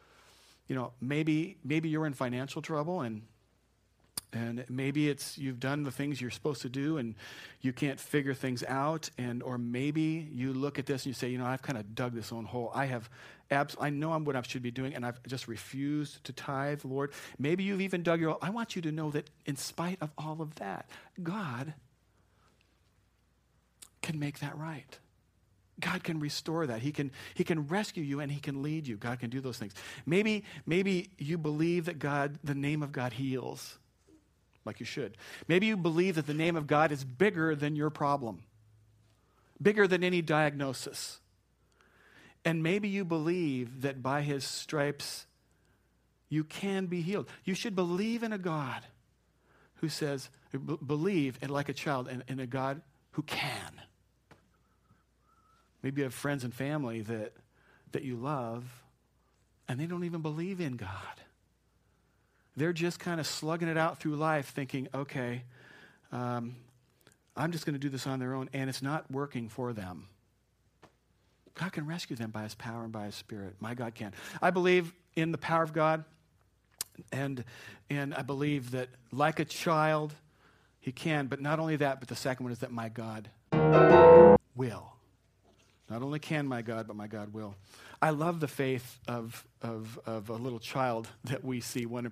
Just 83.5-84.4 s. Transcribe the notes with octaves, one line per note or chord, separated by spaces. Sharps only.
D#2 D#3
E4 F#4 C5 D#5 E5
F2 D#3 B4 E5 A#5
F3 G#3